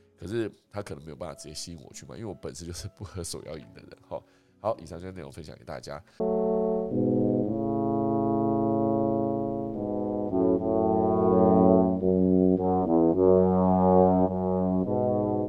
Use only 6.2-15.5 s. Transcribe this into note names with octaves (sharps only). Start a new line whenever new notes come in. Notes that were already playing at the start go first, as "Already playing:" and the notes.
Already playing: F#3 A3
G#2 B2
A2 C#3
G#2 B2
F#2 A2
F#2 A2
F#2
F#2
E2
F#2
F#2
G#2 B2